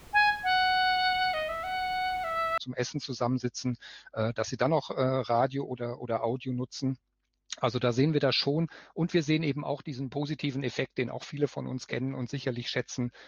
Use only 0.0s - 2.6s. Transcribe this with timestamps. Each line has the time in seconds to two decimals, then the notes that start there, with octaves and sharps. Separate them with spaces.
0.13 G#5
0.44 F#5
1.34 D#5
1.49 E5
1.63 F#5
2.24 E5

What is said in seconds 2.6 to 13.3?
zum Essen zusammensitzen, äh, dass sie dann auch äh, Radio oder, oder Audio nutzen. Also da sehen wir das schon und wir sehen eben auch diesen positiven Effekt, den auch viele von uns kennen und sicherlich schätzen.